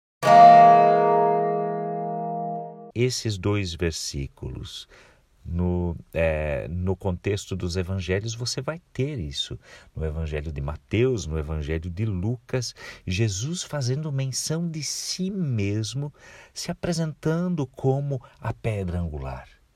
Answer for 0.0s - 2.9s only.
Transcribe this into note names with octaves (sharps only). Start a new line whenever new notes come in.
E3 G#3 A#3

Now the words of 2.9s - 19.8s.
esses dois versículos. No, é, no contexto dos evangelhos, você vai ter isso. No evangelho de Mateus, no evangelho de Lucas, Jesus fazendo menção de si mesmo, se apresentando como a pedra angular.